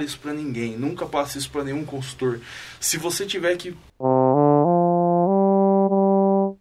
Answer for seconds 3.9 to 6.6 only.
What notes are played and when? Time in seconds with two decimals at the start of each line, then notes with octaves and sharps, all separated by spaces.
4.03 C3
4.34 D3
4.65 F3
5.27 G3
5.90 G3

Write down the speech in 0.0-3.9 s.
isso para ninguém, nunca passe isso para nenhum consultor. Se você tiver que